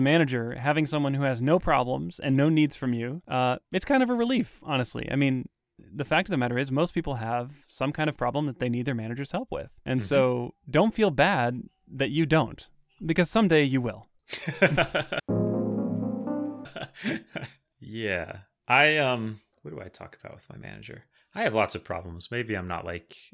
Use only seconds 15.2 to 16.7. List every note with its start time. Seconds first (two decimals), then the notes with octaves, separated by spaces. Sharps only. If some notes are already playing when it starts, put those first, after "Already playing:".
15.29 A2 F3 G#3 B3 C#4
15.54 A#3 C4
15.78 B3 C#4
16.02 A#3 C4
16.27 C4 D4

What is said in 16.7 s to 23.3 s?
yeah. I um what do I talk about with my manager? I have lots of problems. Maybe I'm not like